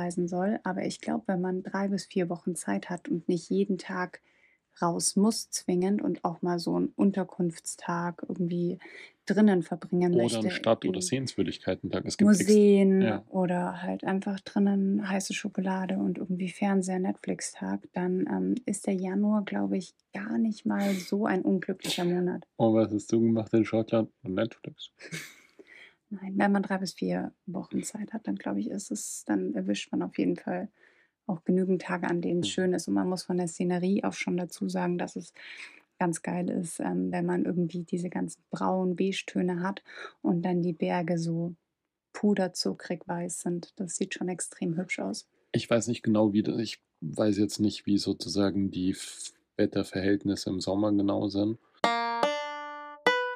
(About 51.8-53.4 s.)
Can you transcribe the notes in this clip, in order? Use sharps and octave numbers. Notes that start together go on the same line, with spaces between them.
A#3
D4
B4